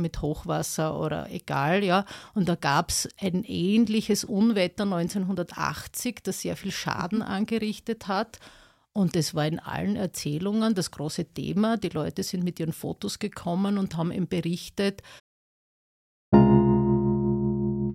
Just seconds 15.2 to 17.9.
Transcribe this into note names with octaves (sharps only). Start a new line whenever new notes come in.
C#2 C3 G#3 F4 A#5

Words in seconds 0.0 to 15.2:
mit Hochwasser oder egal, ja. Und da gab es ein ähnliches Unwetter 1980, das sehr viel Schaden angerichtet hat. Und das war in allen Erzählungen das große Thema. Die Leute sind mit ihren Fotos gekommen und haben ihm berichtet,